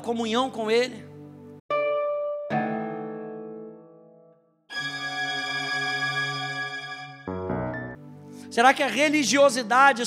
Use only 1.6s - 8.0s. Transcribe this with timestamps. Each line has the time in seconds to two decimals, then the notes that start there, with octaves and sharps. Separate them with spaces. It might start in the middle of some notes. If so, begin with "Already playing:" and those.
1.70 D5
2.50 D#3 E3 A3 F#5
4.73 C#3 F#5 D6 G#6
7.27 F#2
7.49 B1
7.74 A6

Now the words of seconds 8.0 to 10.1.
Será que a religiosidade